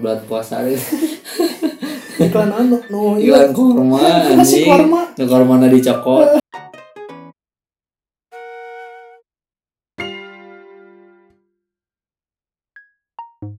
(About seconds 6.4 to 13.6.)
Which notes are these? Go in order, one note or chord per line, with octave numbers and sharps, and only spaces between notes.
D2 F#4 F#5 A#5
C5 D#5
G#4
E2 C#4 B4
A#4 F#5
G3 F4 C7 F7
G#6
A#5
G#2